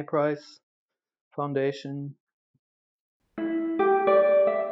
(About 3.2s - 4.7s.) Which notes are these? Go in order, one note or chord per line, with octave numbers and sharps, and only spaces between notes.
E4
G4
D5
E5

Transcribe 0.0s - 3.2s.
Price Foundation